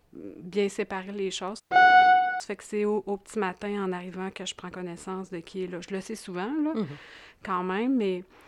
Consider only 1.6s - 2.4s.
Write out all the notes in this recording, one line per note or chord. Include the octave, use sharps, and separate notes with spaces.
F#5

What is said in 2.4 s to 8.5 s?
Fait que c'est au, petit matin, en arrivant, que je prends connaissance de qui est là. Je le sais souvent, là, mhm. quand même, mais